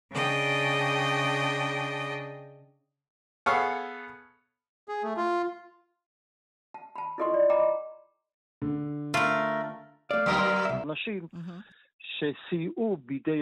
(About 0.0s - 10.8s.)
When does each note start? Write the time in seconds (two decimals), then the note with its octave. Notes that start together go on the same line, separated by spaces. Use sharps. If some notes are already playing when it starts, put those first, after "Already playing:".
0.13 C#3 D4 D#5 G5
3.46 B3 G#4 A4 C#5 F5
4.88 G#4
5.03 A3
5.17 F4
6.74 A5
6.96 A5 B5
7.18 E4 F4 A4 D#5 C6 C#6
7.34 D5
7.50 D#5 G5 A#5 B5 D6
8.62 D3
9.14 A3 F4 A#4
10.11 A3 D5 F5
10.26 D2 F#3 B3 D#4 A#4
10.39 C6
10.65 C2 E5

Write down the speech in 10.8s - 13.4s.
נשים, מהמם. שסייעו בידי